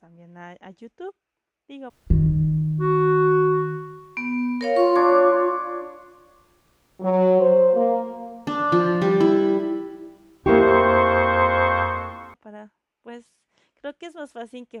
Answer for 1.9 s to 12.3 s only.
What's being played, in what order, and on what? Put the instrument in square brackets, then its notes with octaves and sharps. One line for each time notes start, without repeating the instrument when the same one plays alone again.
[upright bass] D#3
[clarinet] F#4
[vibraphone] B3
A#4 C#5 F5
[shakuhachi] F4 [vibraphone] C#6
[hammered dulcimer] D4 C#5 [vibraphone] D6
[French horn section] F#3
C5
A#3
[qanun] D4
F3
G3
E4
[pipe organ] F2 C5 C#6 [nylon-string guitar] A#3 E4 G4